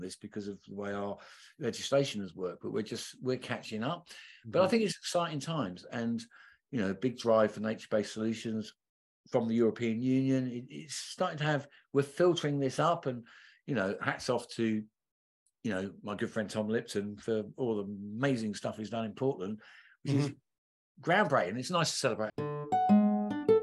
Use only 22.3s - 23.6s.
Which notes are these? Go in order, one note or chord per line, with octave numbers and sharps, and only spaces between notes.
D3
F#5
G#3
D4
A4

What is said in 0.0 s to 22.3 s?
this because of the way our legislation has worked. But we're just we're catching up. Mm-hmm. But I mm-hmm. think it's exciting times, and you know, big drive for nature-based solutions from the European Union. It, it's starting to have. We're filtering this up, and you know, hats off to you know, my good friend Tom Liptan for all the amazing stuff he's done in Portland, which mm-hmm. is groundbreaking. It's nice to celebrate